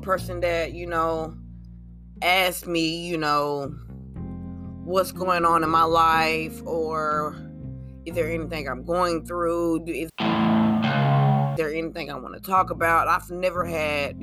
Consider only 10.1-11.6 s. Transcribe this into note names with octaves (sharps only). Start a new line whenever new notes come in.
E2 A2
C#2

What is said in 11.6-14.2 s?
there anything I want to talk about? I've never had,